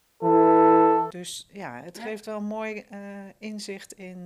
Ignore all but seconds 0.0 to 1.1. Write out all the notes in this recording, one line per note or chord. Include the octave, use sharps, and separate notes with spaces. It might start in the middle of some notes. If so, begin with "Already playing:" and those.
E3 A4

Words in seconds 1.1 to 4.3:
Dus ja, het Ja. geeft wel mooi eh, inzicht in.